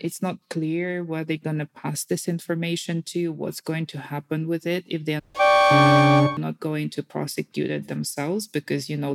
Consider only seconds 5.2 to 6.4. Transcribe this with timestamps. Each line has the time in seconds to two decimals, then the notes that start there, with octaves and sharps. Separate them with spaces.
5.39 D5 G5 C#6 D6
5.71 C#3 D4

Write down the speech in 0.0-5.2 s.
it's not clear where they're going to pass this information to, what's going to happen with it if they're